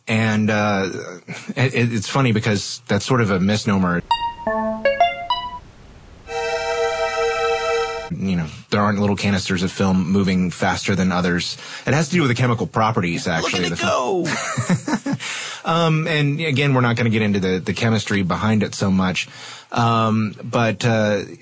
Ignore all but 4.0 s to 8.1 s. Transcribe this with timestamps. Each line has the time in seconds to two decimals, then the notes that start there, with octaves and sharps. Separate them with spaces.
4.11 A#5
4.47 A3
4.85 C#5
5.00 F5
5.30 B5
6.24 A#4 E5 G5 E6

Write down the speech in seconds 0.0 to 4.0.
And uh, it, it's funny because that's sort of a misnomer.